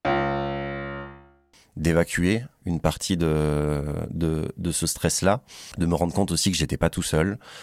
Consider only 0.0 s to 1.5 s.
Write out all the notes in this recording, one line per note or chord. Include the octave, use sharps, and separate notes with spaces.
C#2